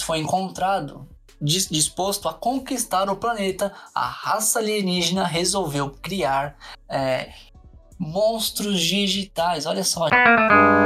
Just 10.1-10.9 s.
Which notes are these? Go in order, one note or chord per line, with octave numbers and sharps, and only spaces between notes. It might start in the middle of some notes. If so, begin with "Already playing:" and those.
B3
A#3
A3
G2 G#3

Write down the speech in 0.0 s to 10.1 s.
foi encontrado. Disposto a conquistar o planeta, a raça alienígena resolveu criar é, monstros digitais, olha só,